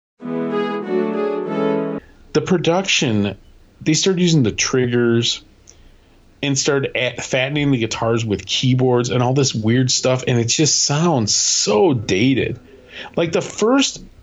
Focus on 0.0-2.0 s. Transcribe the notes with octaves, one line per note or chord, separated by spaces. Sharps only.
E3 G#3 B3
G#4
F#3 A3 D4 F#4
G#4
E3 G#3 C#4 A4